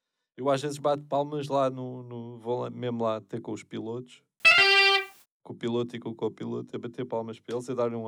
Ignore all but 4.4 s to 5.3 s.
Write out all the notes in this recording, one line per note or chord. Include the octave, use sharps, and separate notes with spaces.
E5
F5
G4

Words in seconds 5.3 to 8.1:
com o piloto e com o copiloto, a bater palmas para eles, a dar-lhe um